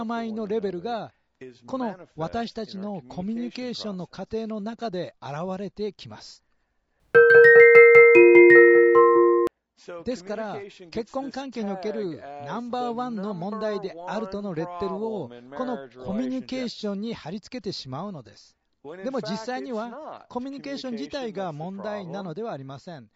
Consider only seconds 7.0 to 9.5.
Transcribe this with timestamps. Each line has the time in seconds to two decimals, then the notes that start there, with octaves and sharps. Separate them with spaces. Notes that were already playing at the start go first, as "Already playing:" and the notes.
7.15 A#4 G6
7.30 A#4 G6
7.44 A#6
7.55 A#4 C7
7.75 A#4 C7
7.95 A#4 C7
8.15 F4 D#7
8.35 F4 C7
8.50 A#6
8.55 A#4
8.75 A#4
8.95 A#4 C6
9.15 F4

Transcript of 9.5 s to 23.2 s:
ですから、結婚関係におけるナンバーワンの問題であるとのレッテルを、このコミュニケーションに貼り付けてしまうのです。でも実際には、コミュニケーション自体が問題なのではありません。